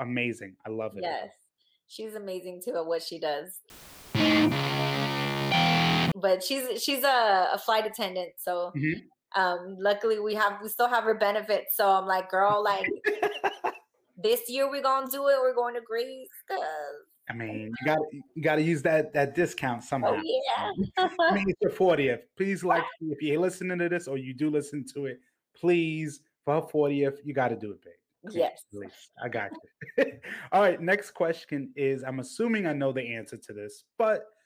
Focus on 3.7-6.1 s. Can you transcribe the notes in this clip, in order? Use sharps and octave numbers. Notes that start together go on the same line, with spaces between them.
A2 D#4
C#2
E2 G5